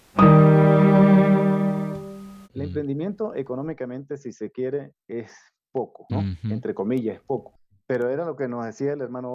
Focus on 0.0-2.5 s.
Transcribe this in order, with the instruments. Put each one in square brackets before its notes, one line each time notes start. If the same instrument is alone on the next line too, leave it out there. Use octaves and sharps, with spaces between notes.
[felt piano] D#3 D#6 [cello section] G3